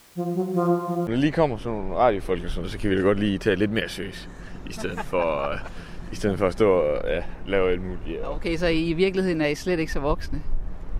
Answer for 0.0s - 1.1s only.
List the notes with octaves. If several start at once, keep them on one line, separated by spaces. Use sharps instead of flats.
F3
F#3
F3
F3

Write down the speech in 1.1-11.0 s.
der lige kommer sådan nogle radiofolk og sådan noget, så kan vi da godt lige tage lidt mere seriøst, i stedet for, uh, i stedet for at stå og ja, lave alt muligt. Ja. Okay, så i virkeligheden er I slet ikke så voksne?